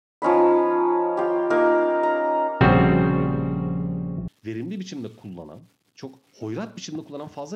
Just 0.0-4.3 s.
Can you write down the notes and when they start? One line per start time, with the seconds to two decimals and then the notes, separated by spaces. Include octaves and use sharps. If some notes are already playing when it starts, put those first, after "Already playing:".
0.22 F3 C#4 D#4 B5
1.17 F4 G4
1.50 A#3 D#4 A#4
2.03 A#5
2.61 A#1 C#3 G3 C4 F#4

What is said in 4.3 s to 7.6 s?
verimli biçimde kullanan, çok hoyrat biçimde kullanan fazla